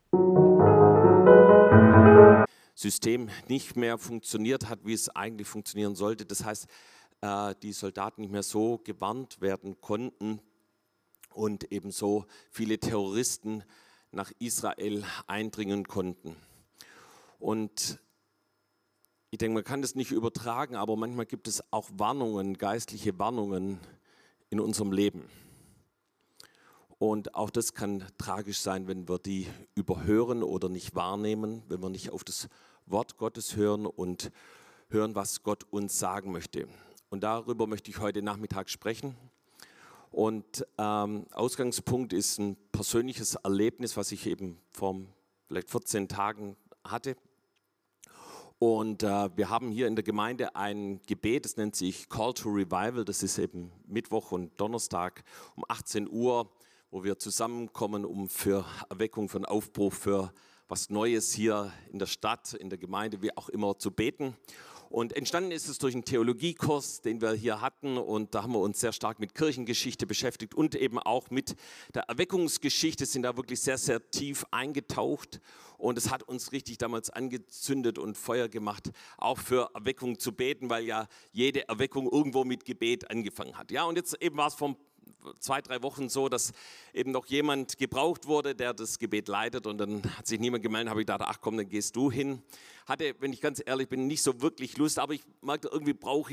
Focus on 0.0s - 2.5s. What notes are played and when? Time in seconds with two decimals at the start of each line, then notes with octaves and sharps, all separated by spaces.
0.13 F#3
0.36 D#3 F#4
0.59 G#2 A4
0.66 G#4
0.81 G#2
0.96 A4
1.04 F#3
1.26 G#3 B4
1.49 G#3
1.72 A2
1.93 A2
2.06 G#4
2.16 G#3 A4